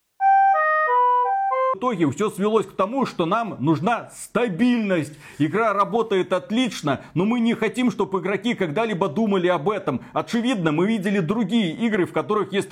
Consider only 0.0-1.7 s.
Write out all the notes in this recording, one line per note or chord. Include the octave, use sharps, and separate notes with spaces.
G5
D#5
B4
G5
C5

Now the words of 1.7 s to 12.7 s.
итоге все свелось к тому, что нам нужна стабильность. Игра работает отлично, но мы не хотим, чтобы игроки когда-либо думали об этом этом, очевидно, мы видели другие игры, в которых есть